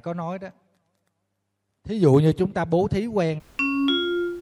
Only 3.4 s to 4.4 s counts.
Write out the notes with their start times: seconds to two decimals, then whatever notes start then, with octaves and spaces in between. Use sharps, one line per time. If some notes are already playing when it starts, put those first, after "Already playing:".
3.59 C#4
3.88 F4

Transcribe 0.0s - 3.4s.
có nói đó. Thí dụ như chúng ta bố thí quen